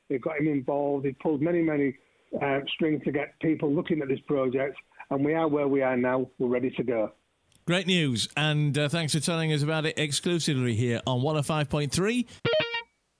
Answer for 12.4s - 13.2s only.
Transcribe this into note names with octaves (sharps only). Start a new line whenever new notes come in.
A#4
D#5
A#4